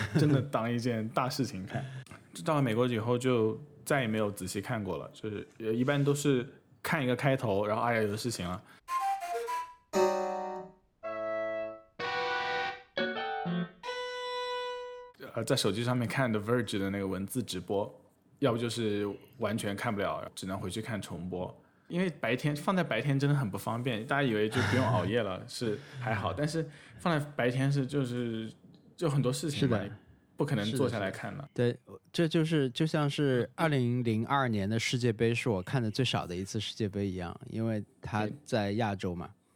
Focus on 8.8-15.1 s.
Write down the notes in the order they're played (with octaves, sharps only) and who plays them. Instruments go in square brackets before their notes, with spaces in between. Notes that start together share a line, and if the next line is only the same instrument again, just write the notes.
[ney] C6
G5
F5
A#4
B5
[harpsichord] F#3 G3 D#4
[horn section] A2 C#5 E5
[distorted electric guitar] F#4 G4 [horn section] B4
[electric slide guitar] A#3 F#4 C#5
A4 D#5 F#5 G5
F3 F#3 A3
[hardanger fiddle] B4